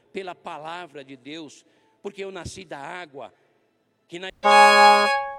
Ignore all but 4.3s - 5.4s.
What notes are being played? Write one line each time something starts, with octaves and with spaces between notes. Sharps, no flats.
G#3 C#5 G#5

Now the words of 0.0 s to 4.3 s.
pela palavra de Deus porque eu nasci da água, que na